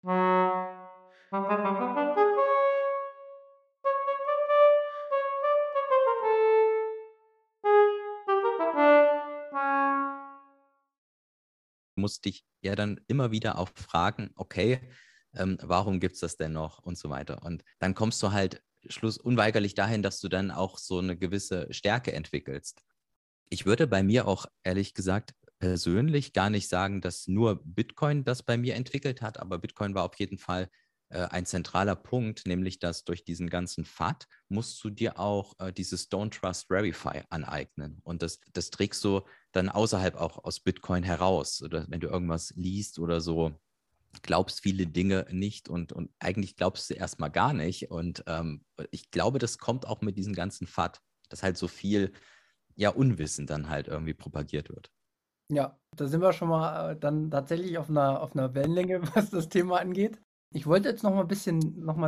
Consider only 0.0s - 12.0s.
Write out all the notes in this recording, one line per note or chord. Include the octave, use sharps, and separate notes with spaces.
F#3
G3
G#3
G3
B3
D4
G#4
C#5
C#5
C#5
D5
D5
C#5
D5
C#5
C5
A#4
A4
G#4
G4
A#4
E4
D4
C#4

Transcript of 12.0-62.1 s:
musst dich ja dann immer wieder auch fragen, okay, ähm, warum gibt es das denn noch und so weiter. Und dann kommst du halt Schluss unweigerlich dahin, dass du dann auch so eine gewisse Stärke entwickelst. Ich würde bei mir auch ehrlich gesagt persönlich gar nicht sagen, dass nur Bitcoin das bei mir entwickelt hat, aber Bitcoin war auf jeden Fall äh, ein zentraler Punkt, nämlich dass durch diesen ganzen FAT musst du dir auch äh, dieses Don't Trust Verify aneignen. Und das, das trägst du dann außerhalb auch aus Bitcoin heraus. Oder wenn du irgendwas liest oder so, glaubst viele Dinge nicht und, und eigentlich glaubst du erstmal gar nicht. Und ähm, ich glaube, das kommt auch mit diesem ganzen FAT, dass halt so viel ja Unwissen dann halt irgendwie propagiert wird. Ja, da sind wir schon mal äh, dann tatsächlich auf einer, auf einer Wellenlänge, was das Thema angeht. Ich wollte jetzt noch mal ein bisschen, noch mal